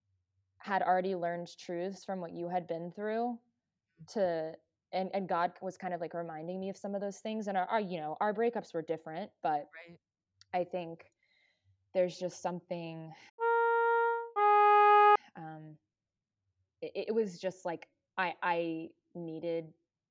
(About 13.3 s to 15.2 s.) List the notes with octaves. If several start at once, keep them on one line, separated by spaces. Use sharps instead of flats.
A#4
G#4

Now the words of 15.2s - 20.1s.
Um, it, it was just like I I needed